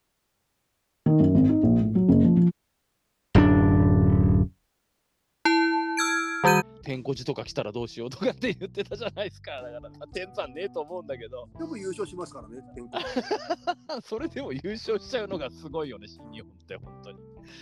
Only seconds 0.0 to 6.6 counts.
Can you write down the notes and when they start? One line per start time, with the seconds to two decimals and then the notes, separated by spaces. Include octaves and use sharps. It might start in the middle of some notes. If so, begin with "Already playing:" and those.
1.06 D#3
1.20 F#2
1.35 G#1
1.49 D#4
1.63 A#1
1.81 A2
1.95 F#3
2.08 F#1
2.24 F3
2.37 F3
3.35 D1 F#2 F#3 D4
5.45 E4 A5
5.97 E6 F6 G#6 D7
6.44 D#3 G3 F#4 G6 D#7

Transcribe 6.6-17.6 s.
天候寺とか来たらどうしようとかって言ってたじゃないですか。だから、天山ねえと思うんだけど、でも優勝しますからね、天候それでも優勝しちゃうのがすごいよね、新日本って、本当に。